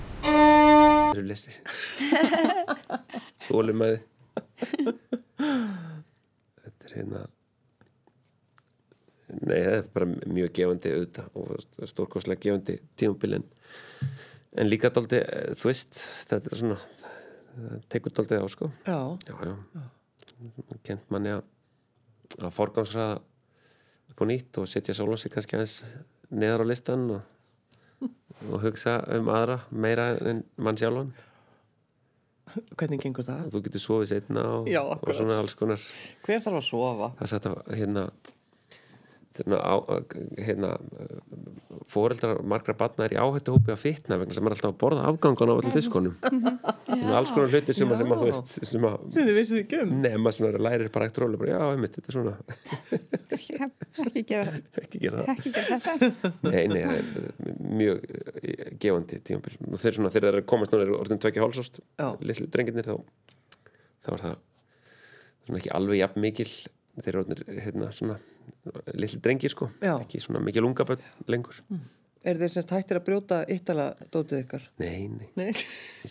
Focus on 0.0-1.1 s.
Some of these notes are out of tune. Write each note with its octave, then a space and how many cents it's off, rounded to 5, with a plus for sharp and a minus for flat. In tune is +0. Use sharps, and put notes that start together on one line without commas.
D4 +40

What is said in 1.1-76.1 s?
eru lesir Þólum með Þetta er hérna Nei, það er bara mjög gefandi auðvitað og stórkostlega gefandi tímabilin en líka dálítið, eh, þú veist þetta er svona tekur dálítið á sko. Já, já, já, kent manni að að forgámsraða upp á nýtt og setja sjálf sig kannski aðeins neðar á listan og, og hugsa um aðra meira en mann sjálfan. Hvernig gengur það? og þú getur sofið setna og, og svona alls konar. Hver þarf að sofa? það er sagt að hérna hérna, hérna fóreldrar margra batna er í áhættu hópi að fitna vegna sem er alltaf að borða afgangan á öllum diskonum Svona alls konar hluti sem, að, sem að þú veist sem að um? nema svona lærir bara ekkert róli bara já, einmitt, þetta er svona. Ekki gera það. Ekki gera það. Ekki gera þetta. Nei, nei, það er mjög eh, gefandi tímabil. Og þeir svona, þeir eru að komast núna eru orðin tvekja hálsóst litlu drengirnir þá þá er það svona ekki alveg jafn mikil þeir eru orðin hérna svona litlu drengir sko, Já. ekki svona mikil ungaböld lengur Er þeir semst hættir að brjóta yttala dótið ykkar? Nei, nei, Nei. ég